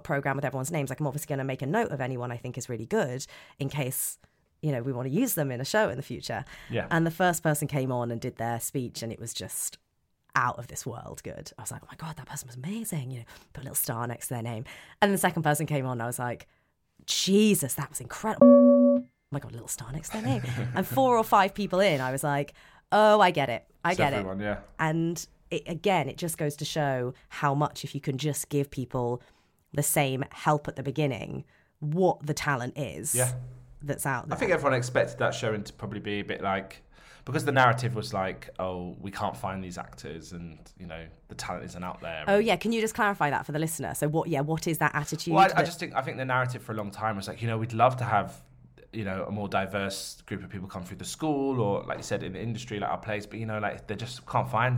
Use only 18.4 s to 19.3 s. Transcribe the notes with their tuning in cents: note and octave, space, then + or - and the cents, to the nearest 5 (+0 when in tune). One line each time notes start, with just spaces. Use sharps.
B3 +0 C#5 +40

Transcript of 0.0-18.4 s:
program with everyone's names. Like, I'm obviously going to make a note of anyone I think is really good in case, you know, we want to use them in a show in the future. Yeah. And the first person came on and did their speech, and it was just out of this world good. I was like, oh my God, that person was amazing. You know, put a little star next to their name. And the second person came on, I was like, Jesus, that was incredible.